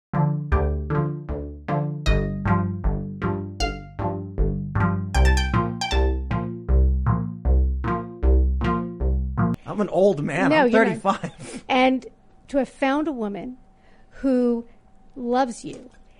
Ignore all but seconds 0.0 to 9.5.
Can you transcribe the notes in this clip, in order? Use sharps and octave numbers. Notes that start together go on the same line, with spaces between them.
D3 F3
D2 G4
D3 F3
D2
D3 F3
G1 D#5
G2 F3
G1
G2 F3
G1 F5
G2 F3
G1
G2 F3
C2 G5
A5
G5
A#2 F3
G5
C2 A5
A#2 F3
C2
A#2 F3
C2
A#2 F3
C2
A#2 F3
C2
A#2 F3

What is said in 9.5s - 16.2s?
I'm an old man. No, I'm 35. And to have found a woman who loves you,